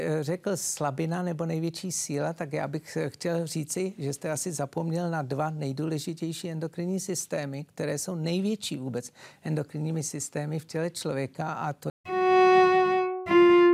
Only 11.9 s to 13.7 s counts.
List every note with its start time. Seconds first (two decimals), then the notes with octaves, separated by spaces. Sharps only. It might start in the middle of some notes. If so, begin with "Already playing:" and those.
12.10 F#4
13.28 F4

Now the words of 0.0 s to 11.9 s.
řekl slabina nebo největší síla, tak já bych chtěl říci, že jste asi zapomněl na dva nejdůležitější endokrinní systémy, které jsou největší vůbec endokrinními systémy v těle člověka a to